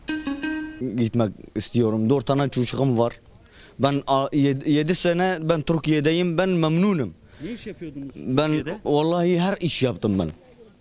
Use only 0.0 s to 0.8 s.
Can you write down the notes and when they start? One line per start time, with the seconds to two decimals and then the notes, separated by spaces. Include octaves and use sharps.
0.09 D#4
0.27 C#4
0.43 D#4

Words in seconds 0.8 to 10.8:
gitmek istiyorum. Dört tane çocuğum var. Ben 7 sene ben Türkiye'deyim. Ben memnunum. Ne iş yapıyordunuz Ben Türkiye'de? vallahi her iş yaptım ben.